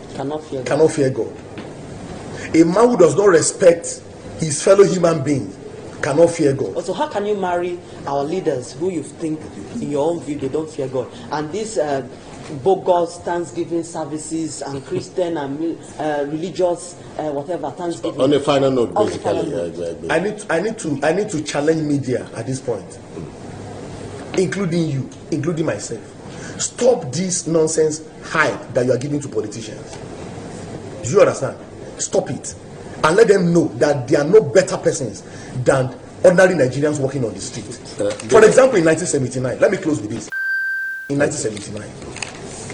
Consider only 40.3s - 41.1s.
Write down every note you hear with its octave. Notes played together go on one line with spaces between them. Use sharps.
G6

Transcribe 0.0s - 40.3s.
Cannot fear God. cannot fear God. A man who does not respect his fellow human being cannot fear God. Also, how can you marry our leaders who you think, in your own view, they don't fear God? And these uh, bogus Thanksgiving services and Christian and uh, religious, uh, whatever, Thanksgiving. On a final note, basically. final note. uh, uh, I need, I need to, I need to challenge media at this point, including you, including myself. Stop this nonsense hype that you are giving to politicians. Do you understand? Stop it, and let them know that they are no better persons than ordinary Nigerians walking on the street. Uh, For example, in 1979, let me close with this.